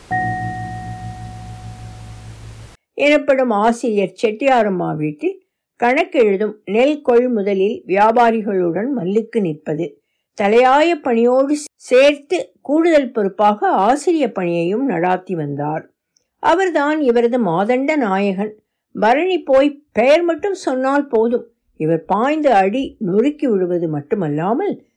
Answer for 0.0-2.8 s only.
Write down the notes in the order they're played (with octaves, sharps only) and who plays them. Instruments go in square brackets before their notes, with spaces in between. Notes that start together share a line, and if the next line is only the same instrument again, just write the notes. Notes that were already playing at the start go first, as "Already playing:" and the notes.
[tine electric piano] A#1 A2 [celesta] F#5 A#6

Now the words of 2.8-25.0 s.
எனப்படும் ஆசிரியர் செட்டியாரம்மா வீட்டில் கணக்கெழுதும் நெல் கொள்முதலில் வியாபாரிகளுடன் மல்லுக்கு நிற்பது. தலையாய பணியோடு சேர்த்து கூடுதல் பொறுப்பாக ஆசிரிய பணியையும் நடாத்தி வந்தார். அவர்தான் இவரது மாதண்ட நாயகன். பரணி போய் பெயர் மட்டும் சொன்னால் போதும். இவர் பாய்ந்து அடி நொறுக்கி விடுவது மட்டுமல்லாமல்